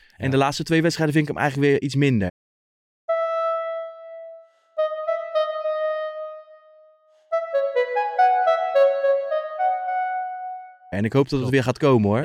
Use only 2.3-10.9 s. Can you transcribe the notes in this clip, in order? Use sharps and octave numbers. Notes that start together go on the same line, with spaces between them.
E5
D#5
E5
D#5
D#5
E5
C#5
B4
G#5
F#5
E5
C#5
C#5
D#5
F#5
F#5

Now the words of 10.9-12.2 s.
En ik hoop dat het weer gaat komen hoor.